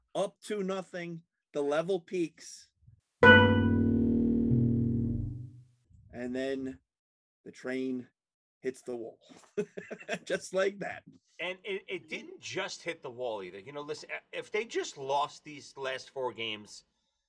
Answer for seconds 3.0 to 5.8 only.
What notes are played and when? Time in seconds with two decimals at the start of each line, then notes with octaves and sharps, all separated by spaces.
3.23 D#1 G2 A3 B4
4.51 B2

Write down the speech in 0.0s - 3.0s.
Up to nothing. The level peaks,